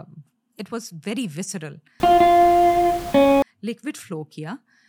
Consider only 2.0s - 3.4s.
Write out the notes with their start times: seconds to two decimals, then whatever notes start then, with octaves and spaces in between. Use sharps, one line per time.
2.03 F4
2.20 F4
3.14 C#4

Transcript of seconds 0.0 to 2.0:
it was very visceral